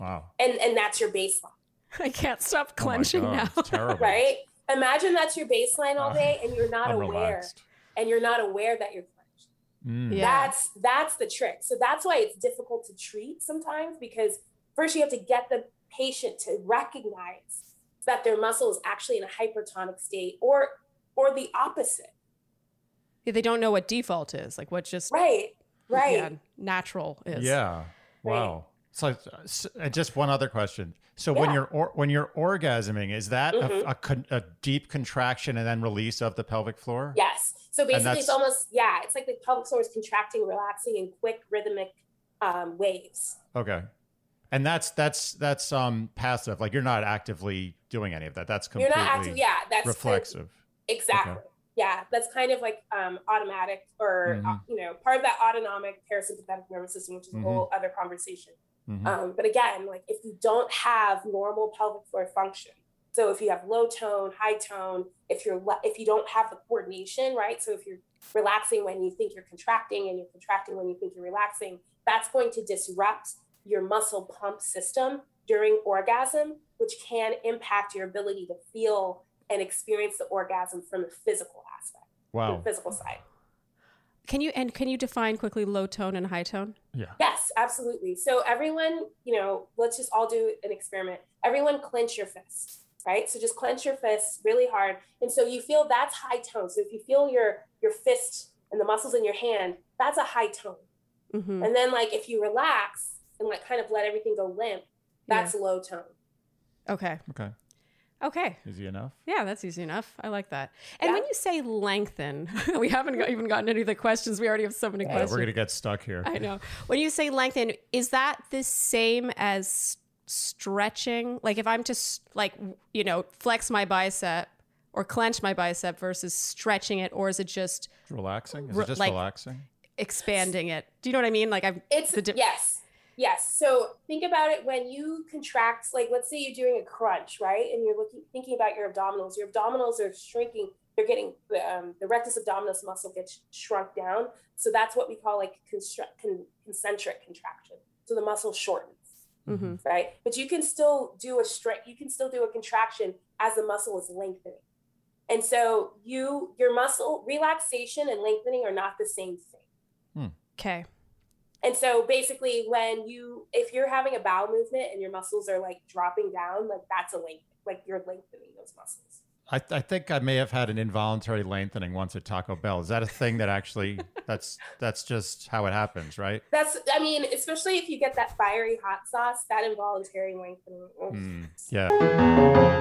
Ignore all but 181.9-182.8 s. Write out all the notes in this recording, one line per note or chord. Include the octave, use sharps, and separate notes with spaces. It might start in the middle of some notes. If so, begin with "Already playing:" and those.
Already playing: G#4
E3
E2
C#3
F2